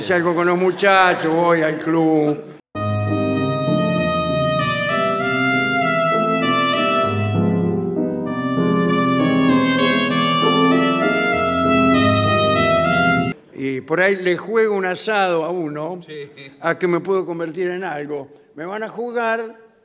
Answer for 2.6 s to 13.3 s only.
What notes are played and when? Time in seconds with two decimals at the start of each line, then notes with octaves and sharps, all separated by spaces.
2.75 G#2 D#5
3.06 D#3 G3 C4 D#4 D#5
3.36 C#3 D#5
3.67 F3 A3 D4
3.97 E2 D#5
4.28 C#3 F#3
4.59 A#2 D5
4.89 G3 B3 E5
5.20 C3 F5
5.51 D#3 G#3 B3
5.82 E3 E5
6.12 A3 C4 F4 A4
6.42 B2 D5
6.73 G3 A#3 D#4 E5
7.04 G#2
7.34 F3 G#3 B3
7.65 G3
7.96 B3 D#4
8.26 C3 D5
8.57 F3 G#3
8.88 C3 D5
9.18 E3 G#3 C4 D#4 C#5
9.49 B2 C5
9.79 G#3 B3 E4 G#4 C#5
10.09 E3 D5
10.41 G#3 C4 F4 A4
10.71 F#3 E5
11.02 A#3 D#4 G#4 F5
11.33 F2 E5
11.63 C3 F3 G#3 C4
11.94 G#2 D#5
12.24 D#3 G3 C4 F4
12.55 E2 E5
12.85 C3 F3 G#3 B3 F5
13.16 A#2